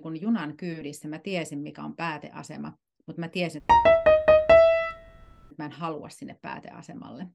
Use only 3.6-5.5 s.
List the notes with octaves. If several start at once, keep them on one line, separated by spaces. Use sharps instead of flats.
A#5
E5
D#5
D#5
E5